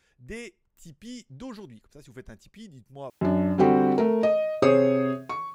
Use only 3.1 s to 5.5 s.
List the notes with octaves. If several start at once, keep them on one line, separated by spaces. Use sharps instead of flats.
F#2 D4
D3 G3 C4 F#4 G4
A3 A#4
D#5
C3 G#4 C5 C#5 D#6
C#6